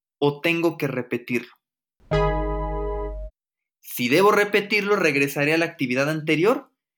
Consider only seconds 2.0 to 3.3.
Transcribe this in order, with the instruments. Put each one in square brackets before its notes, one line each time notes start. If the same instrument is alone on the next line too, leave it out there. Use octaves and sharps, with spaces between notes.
[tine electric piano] G1 D#5 [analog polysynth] D#3 G#4 B5